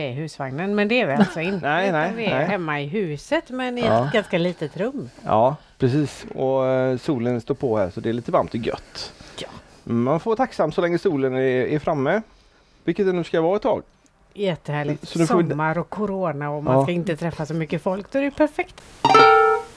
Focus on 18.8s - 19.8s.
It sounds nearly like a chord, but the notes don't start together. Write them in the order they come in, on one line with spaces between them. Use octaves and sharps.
A#5 G5 A4 A#4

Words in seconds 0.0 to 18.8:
är i husvagnen men det är vi alltså inte. Nej, nej, vi är nej. hemma i huset men i Ja. ett ganska litet rum. Ja, precis. Och eh, solen står på här så det är lite varmt och gött. Man får vara tacksam så länge solen är, är framme. Vilket det nu ska vara ett tag. Jättehärligt. Så Sommar och corona och man Ja. ska inte träffa så mycket folk. Då är det perfekt